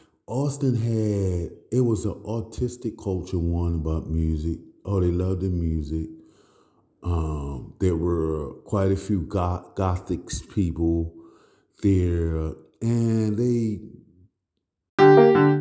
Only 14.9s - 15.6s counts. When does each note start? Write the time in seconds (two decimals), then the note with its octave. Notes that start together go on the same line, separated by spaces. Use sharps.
14.99 D3 G4
15.17 A#3
15.35 D3